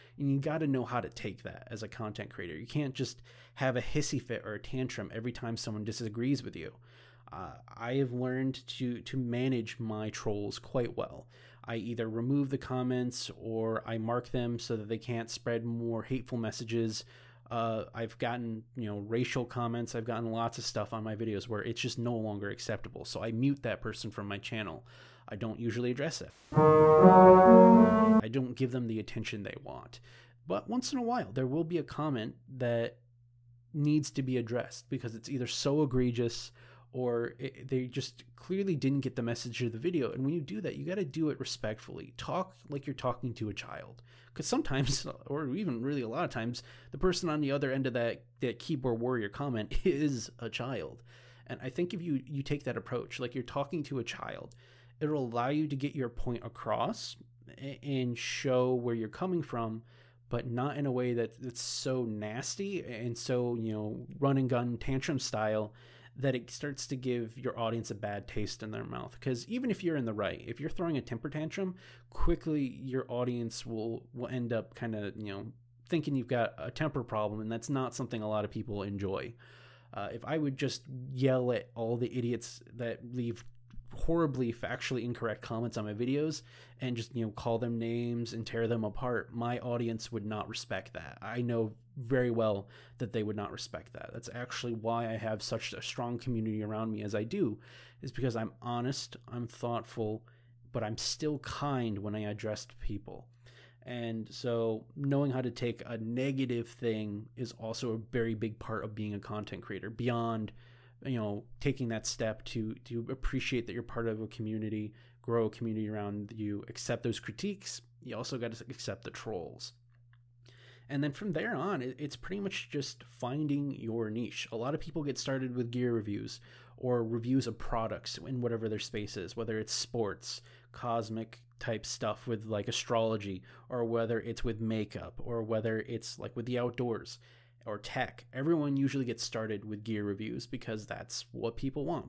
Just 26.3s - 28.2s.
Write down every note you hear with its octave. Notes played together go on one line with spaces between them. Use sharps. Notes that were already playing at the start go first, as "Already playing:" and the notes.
D#3
F#3
A#3
A3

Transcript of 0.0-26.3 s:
And you got to know how to take that as a content creator. You can't just have a hissy fit or a tantrum every time someone disagrees with you. Uh, I have learned to to manage my trolls quite well. I either remove the comments or I mark them so that they can't spread more hateful messages. Uh, I've gotten you know racial comments. I've gotten lots of stuff on my videos where it's just no longer acceptable. So I mute that person from my channel. I don't usually address it.